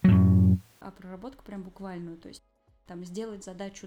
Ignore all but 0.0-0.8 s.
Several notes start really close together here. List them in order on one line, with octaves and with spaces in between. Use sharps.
F#3 A2 F#2